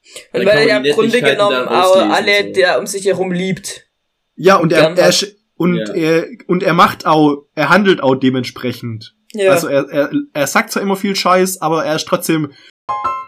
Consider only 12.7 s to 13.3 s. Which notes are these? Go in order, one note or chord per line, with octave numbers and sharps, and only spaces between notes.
G#5 C6
C6 E6